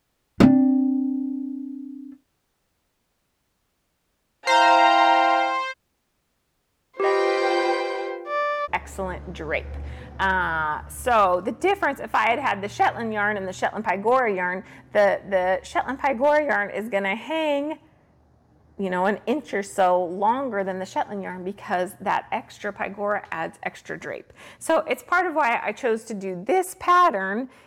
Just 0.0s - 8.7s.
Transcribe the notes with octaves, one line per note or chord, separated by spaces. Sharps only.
C4 D4
E4 C5 F5 G5 A#5
F4 G4 B4 C5 D#5 G5
D5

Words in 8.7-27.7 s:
excellent drape. Uh, so the difference, if I had had the Shetland yarn and the Shetland Pygora yarn, the, the Shetland Pygora yarn is going to hang, you know, an inch or so longer than the Shetland yarn because that extra Pygora adds extra drape. So it's part of why I chose to do this pattern